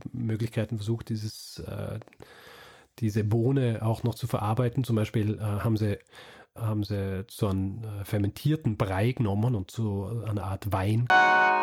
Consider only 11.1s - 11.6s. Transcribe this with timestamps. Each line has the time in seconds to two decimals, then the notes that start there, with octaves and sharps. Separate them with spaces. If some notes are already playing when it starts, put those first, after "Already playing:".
Already playing: G#3 D#4 F#4 C#5 F#5 G#5